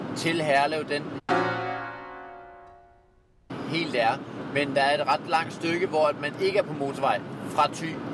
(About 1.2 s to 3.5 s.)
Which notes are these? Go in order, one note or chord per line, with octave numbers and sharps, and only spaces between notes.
A#2 F3 C#4 D4 F4 F#4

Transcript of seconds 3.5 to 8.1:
helt er. Men der er et ret langt stykke, hvor man ikke er på motorvej fra Thy